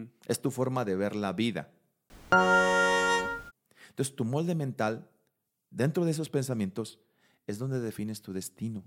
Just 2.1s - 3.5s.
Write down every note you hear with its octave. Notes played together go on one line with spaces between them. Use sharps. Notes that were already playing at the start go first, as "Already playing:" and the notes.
F#3 C#4 A#4 F6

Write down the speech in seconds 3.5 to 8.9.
Entonces, tu molde mental, dentro de esos pensamientos, es donde defines tu destino.